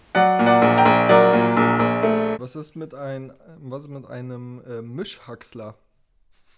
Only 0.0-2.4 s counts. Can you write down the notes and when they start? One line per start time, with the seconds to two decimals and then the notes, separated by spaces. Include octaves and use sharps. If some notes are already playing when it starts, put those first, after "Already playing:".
0.15 F#3 D5 F#5
0.39 A#2
0.46 D5 F#5
0.62 A#1
0.78 G5 A#5
0.86 A#1
1.09 F#3 A#4 D5
1.33 A#2
1.57 A#1
1.79 A#1
2.03 A3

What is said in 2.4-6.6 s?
was ist mit, ein, was ist mit einem äh, Mischhacksler?